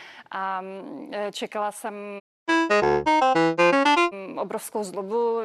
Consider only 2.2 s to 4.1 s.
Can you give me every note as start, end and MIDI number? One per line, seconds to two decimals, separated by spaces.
2.48 2.64 64
2.70 2.81 56
2.82 2.97 38
3.06 3.18 63
3.21 3.30 60
3.35 3.49 52
3.58 3.71 53
3.72 3.81 61
3.85 3.96 62
3.97 4.05 65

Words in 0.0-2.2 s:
a eh, čekala jsem